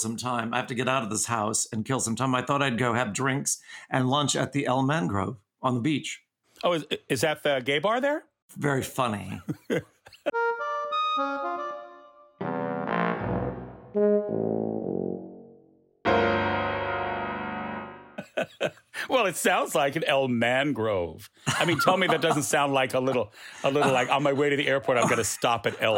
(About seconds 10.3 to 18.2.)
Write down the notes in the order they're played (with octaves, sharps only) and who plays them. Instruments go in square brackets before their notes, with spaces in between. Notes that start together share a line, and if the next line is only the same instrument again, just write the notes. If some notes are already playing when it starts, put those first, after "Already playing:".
[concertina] A#4
D5
D#6
C#4
F4
D5
[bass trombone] E2 [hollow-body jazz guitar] C3 E3 G3
[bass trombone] A#1 [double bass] F3 [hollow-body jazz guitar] A3 B5 C6
[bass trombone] F1 [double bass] B1 [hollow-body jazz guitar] G#2
[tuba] G#3
A1
F#1
[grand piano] G1 D2 F4 A#4 C5 C#5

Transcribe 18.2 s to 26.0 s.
well, it sounds like an El Mangrove. I mean, tell me that doesn't sound like a little, a little like on my way to the airport, I'm going to stop at El